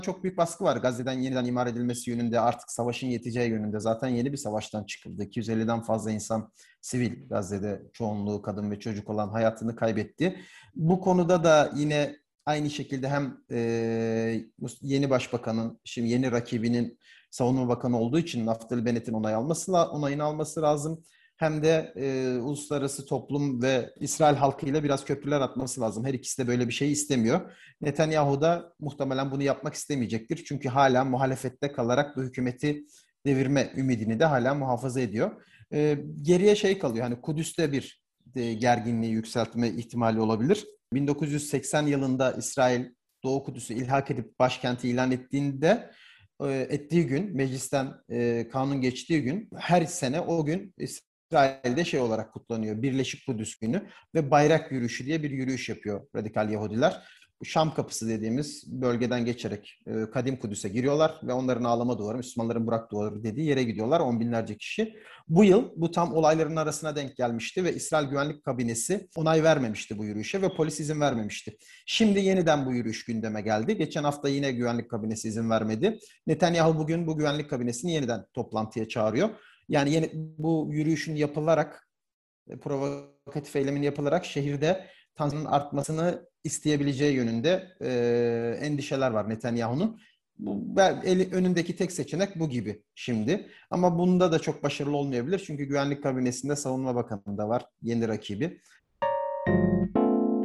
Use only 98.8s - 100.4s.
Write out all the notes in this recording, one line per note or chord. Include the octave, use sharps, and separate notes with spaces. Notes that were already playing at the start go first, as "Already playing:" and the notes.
C#5 D5 A#5
G1 F3 F#3 G#3 F4 A#6
A3 B3 C#4 F4 A4